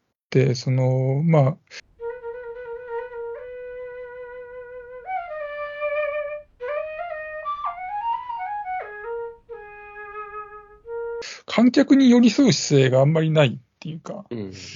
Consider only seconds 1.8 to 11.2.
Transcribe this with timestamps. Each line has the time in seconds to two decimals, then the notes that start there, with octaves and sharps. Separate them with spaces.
1.99 A#4
2.09 B4
2.21 A#4
2.32 B4
2.43 A#4
2.53 B4
2.65 A#4
2.75 B4
2.87 A#4
2.98 B4
3.09 B4
3.13 A#4
3.35 D5
3.38 B4
5.04 F#5
5.16 F5
5.28 D#5
5.40 D5
6.60 B4
6.68 D5
6.76 D#5
6.98 F5
7.10 D#5
7.44 D6
7.65 F5
7.77 F#5
7.88 G#5
8.00 A#5
8.13 B5
8.29 A#5
8.38 F#5
8.46 G#5
8.64 F#5
8.80 G#4
9.04 A#4
9.48 A#4
9.53 G#4
10.84 A#4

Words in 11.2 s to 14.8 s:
観客に寄り添う姿勢があんまりないっていうか、うんうん。